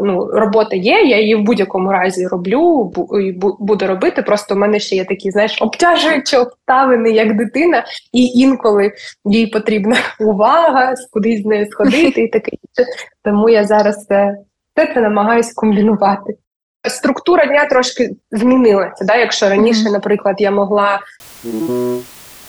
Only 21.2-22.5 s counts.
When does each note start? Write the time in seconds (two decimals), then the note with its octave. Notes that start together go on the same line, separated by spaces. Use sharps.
21.44 A#2
21.52 A2
21.60 E3
21.68 B2